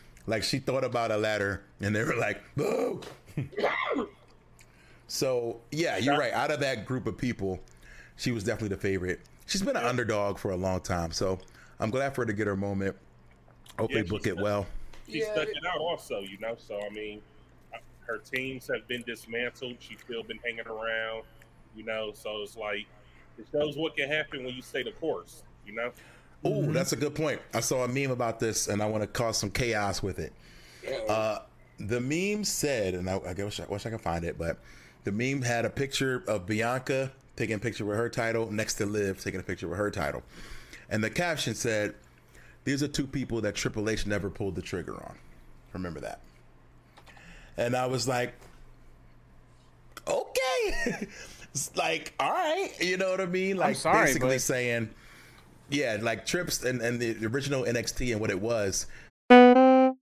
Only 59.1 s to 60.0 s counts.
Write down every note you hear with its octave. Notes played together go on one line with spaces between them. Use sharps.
B3
C4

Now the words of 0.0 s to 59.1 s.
Like she thought about a ladder, and they were like, "Boo!" so yeah, you're right. Out of that group of people, she was definitely the favorite. She's been an underdog for a long time, so I'm glad for her to get her moment. Hope Yeah, they book she's it well. She Yeah, stuck it- it out also, you know. So I mean, her teams have been dismantled. She's still been hanging around, you know. So it's like it shows what can happen when you stay the course, you know. Ooh, that's a good point. I saw a meme about this, and I want to cause some chaos with it. Uh, the meme said, and I, I wish I wish I could find it, but the meme had a picture of Bianca taking a picture with her title next to Liv taking a picture with her title, and the caption said, "These are two people that Triple H never pulled the trigger on." Remember that. And I was like, okay, it's like all right, you know what I mean? Like sorry, basically but- saying, yeah, like Trips and, and the original NXT and what it was,